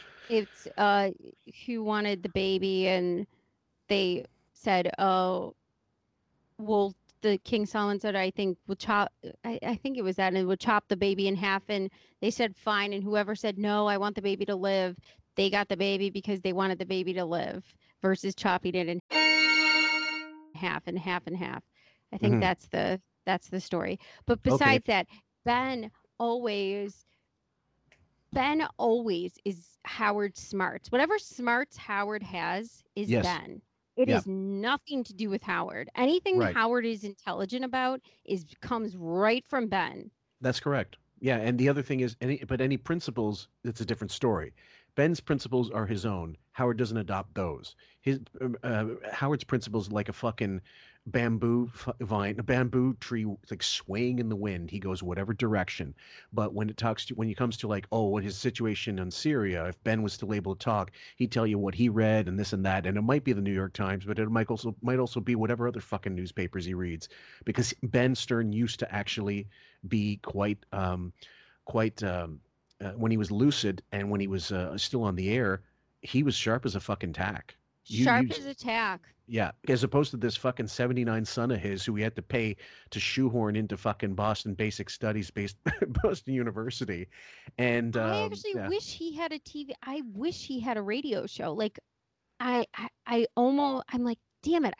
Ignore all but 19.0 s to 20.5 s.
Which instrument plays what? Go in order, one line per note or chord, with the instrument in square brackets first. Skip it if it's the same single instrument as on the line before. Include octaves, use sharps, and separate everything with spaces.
[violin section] D#4 F6 C#7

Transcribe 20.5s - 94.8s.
half and half and half. I think Mhm. that's the that's the story. But Okay. besides that, Ben always Ben always is Howard smarts. Whatever smarts Howard has is Yes. Ben. It Yeah. has nothing to do with Howard. Anything Right. Howard is intelligent about is comes right from Ben. That's correct. Yeah, and the other thing is, any but any principles, it's a different story. Ben's principles are his own. Howard doesn't adopt those. His um, uh, Howard's principles like a fucking bamboo vine, a bamboo tree, like swaying in the wind. He goes whatever direction. But when it talks to, when it comes to like, oh, what his situation in Syria, if Ben was still able to talk, he'd tell you what he read and this and that. And it might be the New York Times, but it might also might also be whatever other fucking newspapers he reads, because Ben Stern used to actually be quite, um, quite. Um, uh, when he was lucid and when he was uh, still on the air, he was sharp as a fucking tack. You- Sharp you- as tack. yeah, as opposed to this fucking 79 son of his who he had to pay to shoehorn into fucking Boston Basic Studies based Boston University. And I um, actually yeah. wish he had a TV. I wish he had a radio show. Like, I, I, I almost, I'm like, damn it.